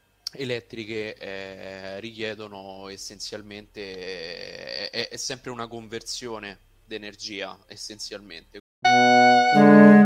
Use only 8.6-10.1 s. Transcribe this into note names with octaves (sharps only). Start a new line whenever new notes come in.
B2 F#5
D3 G#3